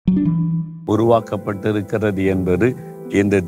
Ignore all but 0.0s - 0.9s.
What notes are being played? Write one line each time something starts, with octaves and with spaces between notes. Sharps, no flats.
F#3
D4
E3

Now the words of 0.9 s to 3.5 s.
உருவாக்கப்பட்டிருக்கிறது என்பது இந்த